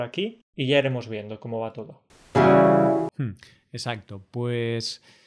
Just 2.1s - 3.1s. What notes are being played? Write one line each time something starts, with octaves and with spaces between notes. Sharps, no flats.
C#3 E3 G3 F#4 G#4